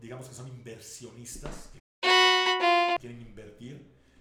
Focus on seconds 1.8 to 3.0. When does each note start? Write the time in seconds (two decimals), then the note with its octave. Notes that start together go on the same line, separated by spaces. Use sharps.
2.03 F#4 B5
2.60 F4